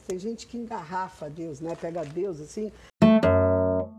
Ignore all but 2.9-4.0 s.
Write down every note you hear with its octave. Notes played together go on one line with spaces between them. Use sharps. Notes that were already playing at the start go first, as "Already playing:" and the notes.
A3
F#2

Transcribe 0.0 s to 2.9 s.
Tem gente que engarrafa Deus, né? Pega Deus assim,